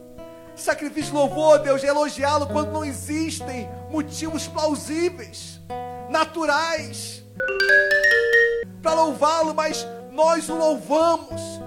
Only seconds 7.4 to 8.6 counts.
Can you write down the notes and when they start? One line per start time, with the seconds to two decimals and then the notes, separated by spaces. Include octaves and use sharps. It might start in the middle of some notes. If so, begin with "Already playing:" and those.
Already playing: C5 F#6
7.48 G4
7.60 G6
7.69 D5 G#6
7.91 D5 A6
8.04 A#6
8.11 A#4 A6
8.33 A#4 A#6